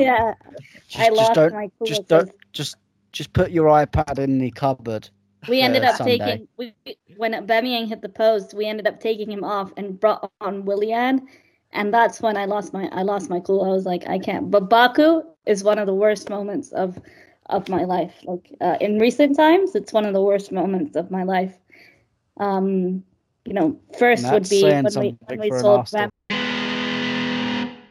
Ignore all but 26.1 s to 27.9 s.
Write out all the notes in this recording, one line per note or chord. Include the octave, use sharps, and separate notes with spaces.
G#3 B3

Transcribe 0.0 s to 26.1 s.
yeah, Just, I lost don't, my just cool don't, just just put your iPad in the cupboard. We ended uh, up Sunday. taking we, when Aubameyang hit the post. We ended up taking him off and brought on Willian, and that's when I lost my I lost my cool. I was like, I can't. But Baku is one of the worst moments of of my life. Like uh, in recent times, it's one of the worst moments of my life. Um, you know, first would be when we when we sold Van.